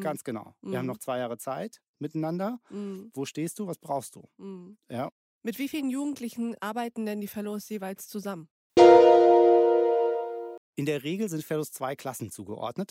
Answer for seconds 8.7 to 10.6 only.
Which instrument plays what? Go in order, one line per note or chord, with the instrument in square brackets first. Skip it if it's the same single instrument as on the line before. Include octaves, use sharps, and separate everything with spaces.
[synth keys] F4 A#4 B4 D#5 F5 A#5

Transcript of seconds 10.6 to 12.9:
In der Regel sind Fellows zwei Klassen zugeordnet.